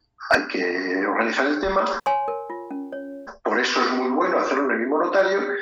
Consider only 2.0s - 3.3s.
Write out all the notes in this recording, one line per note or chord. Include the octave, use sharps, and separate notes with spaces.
C#5 G#5 C6
A#4
F4
C#4
C#5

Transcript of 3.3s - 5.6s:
Por eso es muy bueno hacerlo en el mismo notario,